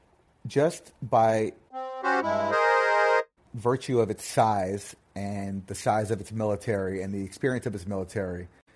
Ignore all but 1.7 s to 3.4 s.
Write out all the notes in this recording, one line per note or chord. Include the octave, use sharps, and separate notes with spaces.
C4
C#4 F#4 G4 C5
G2 G#3 E4
G#4 A#4 C5 D#5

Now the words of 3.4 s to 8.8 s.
virtue of its size and the size of its military and the experience of its military